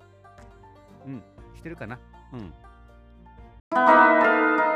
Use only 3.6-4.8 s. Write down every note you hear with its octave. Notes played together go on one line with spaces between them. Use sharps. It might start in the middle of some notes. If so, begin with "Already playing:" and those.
B3 E4
A#3 D#4 B4 E5
A4 F5
D#4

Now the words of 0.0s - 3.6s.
うん、してるかな。うん。